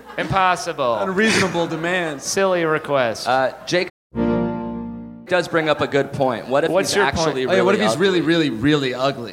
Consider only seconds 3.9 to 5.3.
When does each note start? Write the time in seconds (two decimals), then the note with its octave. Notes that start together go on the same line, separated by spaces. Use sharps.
4.14 C2 A#2 F3 A#3 D4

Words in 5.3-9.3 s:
does bring up a good point. What if What's he's your actually point? really Oh, yeah, what if he's ugly? really, really, really ugly?